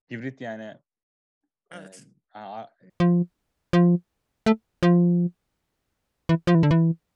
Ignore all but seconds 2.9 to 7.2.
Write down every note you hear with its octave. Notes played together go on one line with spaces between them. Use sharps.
F3
F3
A3
F3
E3
F3
E3
D3
E3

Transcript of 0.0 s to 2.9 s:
Hibrit yani Evet. Ee, a-